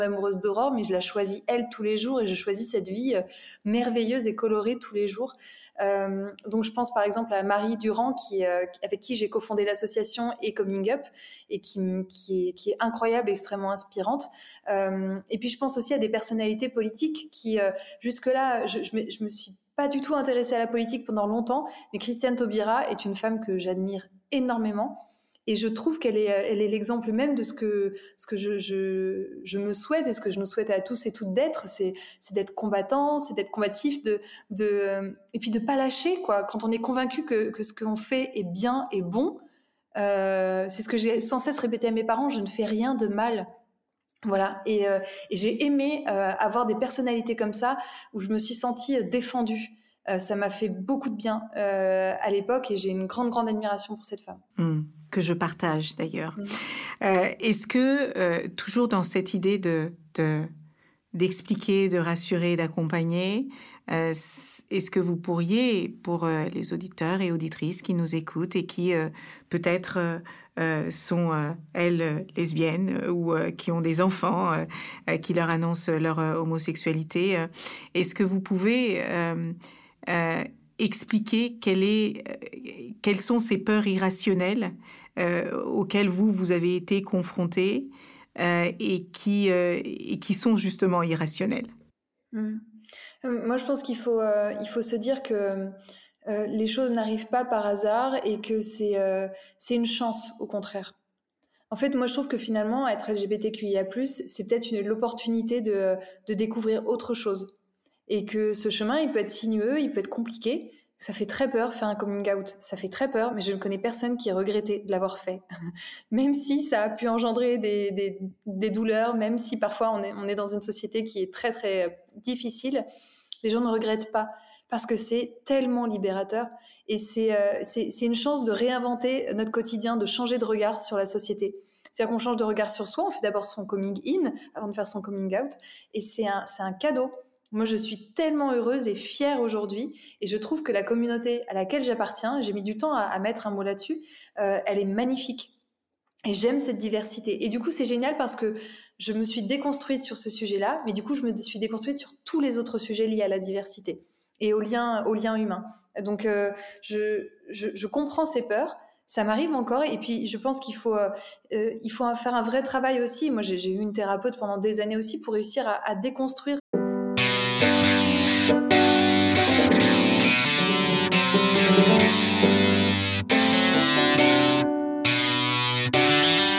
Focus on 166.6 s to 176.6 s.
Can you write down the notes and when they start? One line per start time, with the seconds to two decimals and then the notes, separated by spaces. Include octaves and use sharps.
166.73 G3 B3
167.18 B2
167.61 G2 B3 D4
167.83 G2
168.05 F#2
168.27 G2
168.49 B3 D4
168.71 G2 D4 F#4
169.36 G2 D4 F#4
169.47 C4 E4
169.51 F#2
169.58 B3 D4
169.69 F#3 A3
169.80 A2
170.20 A2
170.24 B2
170.46 D3
170.58 F#3
170.68 G3
170.90 F#3
171.12 C3 F#3
171.34 G3
171.55 D3 G3
171.66 F#3
171.77 G3
171.89 F#3 A3
171.99 G2
172.43 G3 B3
173.30 G2 A3 C4
173.53 F#3
173.74 D3 C4 E4
173.96 D4 F#4
174.18 C3 D4 F#4
175.05 B2
175.93 C3 D4 F#4
176.07 D3
176.23 E3
176.38 G3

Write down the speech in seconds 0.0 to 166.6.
amoureuse d'Aurore, mais je la choisis elle tous les jours et je choisis cette vie euh, merveilleuse et colorée tous les jours. Euh, donc je pense par exemple à Marie Durand qui, euh, avec qui j'ai cofondé l'association et Coming Up et qui, qui, est, qui est incroyable, extrêmement inspirante. et puis je pense aussi à des personnalités politiques qui jusque-là, je, je, me, je me suis pas du tout intéressée à la politique pendant longtemps, mais Christiane Taubira est une femme que j'admire énormément Et je trouve qu'elle est, elle est l'exemple même de ce que, ce que je, je, me souhaite et ce que je nous souhaite à tous et toutes d'être, c'est, c'est d'être combattant, c'est d'être combatif, de, de, et puis de pas lâcher, quoi. Quand on est convaincu que, que ce qu'on fait est bien et bon, euh, c'est ce que j'ai sans cesse répété à mes parents, je ne fais rien de mal. Voilà, et, euh, j'ai aimé euh, avoir des personnalités comme ça, où je me suis sentie défendue. Euh, ça m'a fait beaucoup de bien euh, à l'époque et j'ai une grande, grande admiration pour cette femme. Mmh, que je partage d'ailleurs. Mmh. Euh, est-ce que, toujours dans cette idée de, d'expliquer, de rassurer, d'accompagner, est-ce que vous pourriez, pour les auditeurs et auditrices qui nous écoutent et qui peut-être sont, elles, lesbiennes ou qui ont des enfants qui leur annoncent leur homosexualité, est-ce que vous pouvez euh, expliquer euh, quelles sont ces peurs irrationnelles euh, auxquelles vous, vous avez été confrontés et, qui, sont justement irrationnelles. Mmh. Moi, je pense qu'il faut, se dire que les choses n'arrivent pas par hasard et que c'est une chance, au contraire. En fait, moi, je trouve que finalement, être LGBTQIA+, c'est peut-être l'opportunité de découvrir autre chose et que ce chemin, il peut être sinueux, il peut être compliqué. Ça fait très peur faire un coming out, ça fait très peur, mais je ne connais personne qui ait regretté de l'avoir fait. même si ça a pu engendrer des, douleurs, même si parfois on est, dans une société qui est très très difficile, les gens ne regrettent pas parce que c'est tellement libérateur et c'est euh, c'est une chance de réinventer notre quotidien, de changer de regard sur la société. C'est-à-dire qu'on change de regard sur soi, on fait d'abord son coming in avant de faire son coming out et c'est un cadeau moi, je suis tellement heureuse et fière aujourd'hui, et je trouve que la communauté à laquelle j'appartiens, j'ai mis du temps à, mettre un mot là-dessus, euh, elle est magnifique. Et j'aime cette diversité. Et du coup, c'est génial parce que je me suis déconstruite sur ce sujet-là, mais du coup, je me suis déconstruite sur tous les autres sujets liés à la diversité et au lien, au lien humain. Donc, euh, je, je, comprends ces peurs. Ça m'arrive encore, et puis je pense qu'il faut, euh, il faut faire un vrai travail aussi. Moi, j'ai eu une thérapeute pendant des années aussi pour réussir à déconstruire